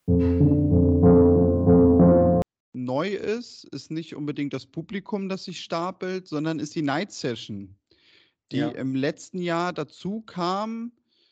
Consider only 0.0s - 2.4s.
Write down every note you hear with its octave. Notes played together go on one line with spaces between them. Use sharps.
F2
D3
F2
F2
F3
F2
F3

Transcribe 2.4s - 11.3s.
neu ist, ist nicht unbedingt das Publikum, das sich stapelt, sondern ist die Night Session, die ja. im letzten Jahr dazu kam,